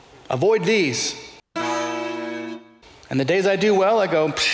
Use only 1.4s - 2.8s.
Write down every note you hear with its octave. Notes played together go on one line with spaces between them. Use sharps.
A#2 E4